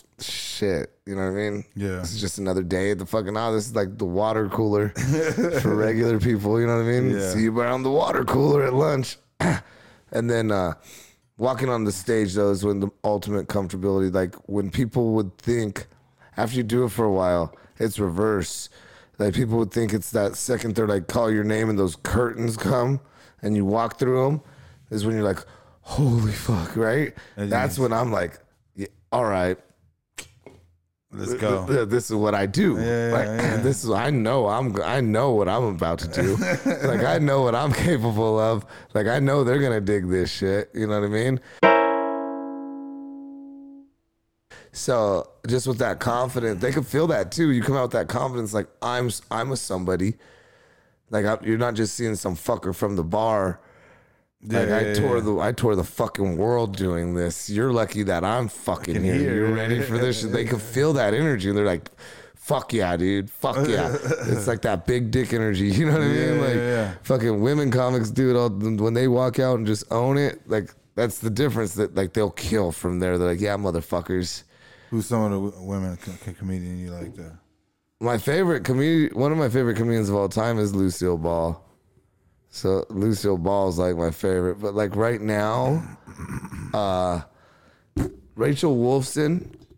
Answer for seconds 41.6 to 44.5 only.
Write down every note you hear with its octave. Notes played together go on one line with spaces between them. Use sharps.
C#4 E4 A#4 C5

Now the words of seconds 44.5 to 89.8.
So just with that confidence, they can feel that too. You come out with that confidence, like I'm I'm a somebody. Like I, you're not just seeing some fucker from the bar. Like Yeah, I tore the I tore the fucking world doing this. You're lucky that I'm fucking here. hear. You're ready for this. shit. They can feel that energy, they're like, "Fuck yeah, dude! Fuck yeah!" it's like that big dick energy. You know what I mean? Yeah, like yeah, yeah. fucking women comics do it all when they walk out and just own it. Like that's the difference. That like they'll kill from there. They're like, "Yeah, motherfuckers." Who's some of the women co- co- comedian you like that? My favorite comedian, one of my favorite comedians of all time is Lucille Ball. So Lucille Ball is like my favorite, but like right now, uh, Rachel Wolfson,